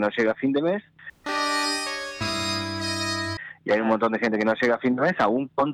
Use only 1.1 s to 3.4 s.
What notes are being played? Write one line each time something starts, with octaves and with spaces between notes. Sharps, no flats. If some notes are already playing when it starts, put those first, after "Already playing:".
D4 G4 D#5
C#5
G2 A#3 E4 D#6
D#5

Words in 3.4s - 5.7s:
y hay un montón de gente que no llega a fin de mes aún con